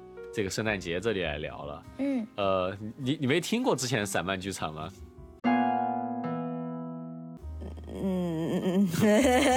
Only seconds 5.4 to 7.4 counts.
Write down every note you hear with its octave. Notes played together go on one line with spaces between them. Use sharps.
A#2 B3 F4 F5 F#5 G#5
E3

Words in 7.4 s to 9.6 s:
嗯嗯